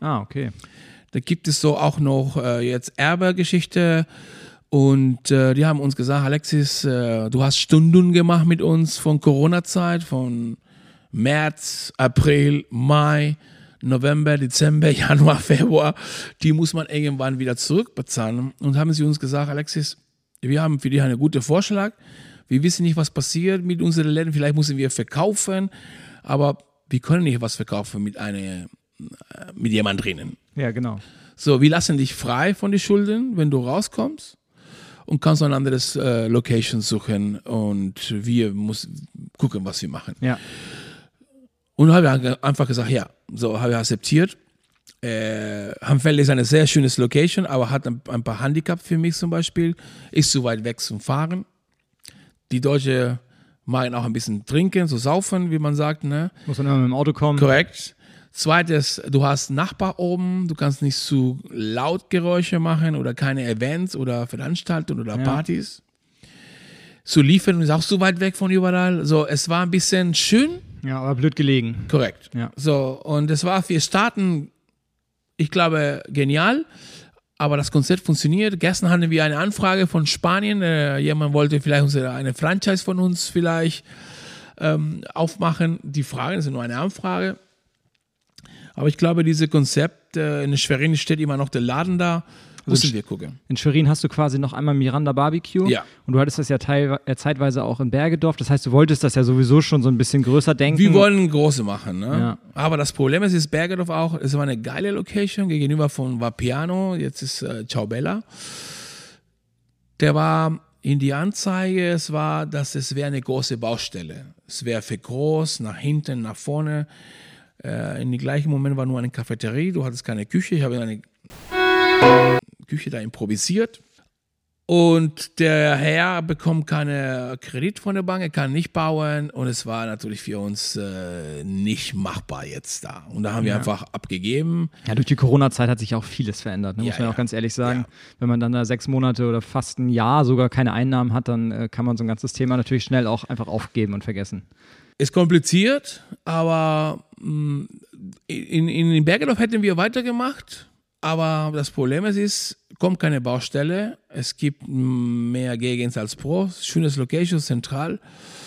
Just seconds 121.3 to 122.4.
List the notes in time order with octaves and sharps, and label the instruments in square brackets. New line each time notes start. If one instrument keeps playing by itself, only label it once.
[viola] E4 F#4
[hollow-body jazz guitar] C3 B4 F#5